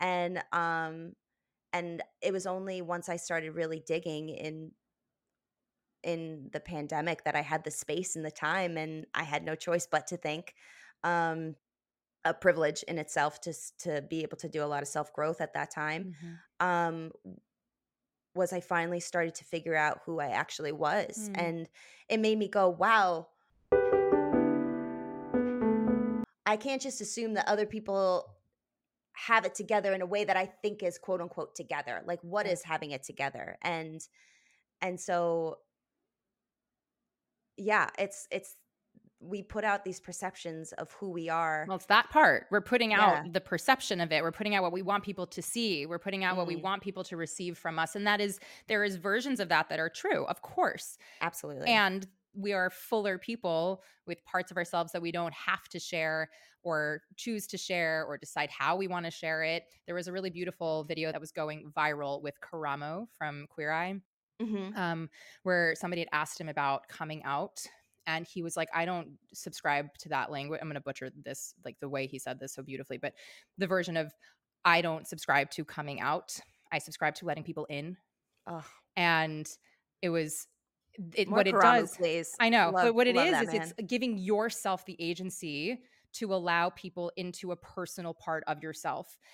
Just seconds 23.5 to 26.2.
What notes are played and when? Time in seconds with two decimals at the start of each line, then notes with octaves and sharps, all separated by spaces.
23.72 G4 B4
23.92 G4 B4
24.12 D4 G4
24.32 B3 E4
25.34 B3
25.61 A3
25.87 B3